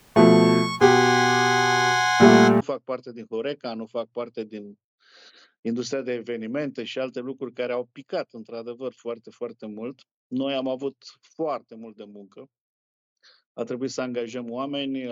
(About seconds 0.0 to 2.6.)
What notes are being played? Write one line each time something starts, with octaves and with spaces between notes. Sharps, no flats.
B2 F3 A3 C#6
B2 G4 F#5 G#5 C6
A#2 G3 A3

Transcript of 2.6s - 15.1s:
fac parte din Horeca, nu fac parte din industria de evenimente și alte lucruri care au picat într-adevăr foarte, foarte mult. Noi am avut foarte mult de muncă. A trebuit să angajăm oameni,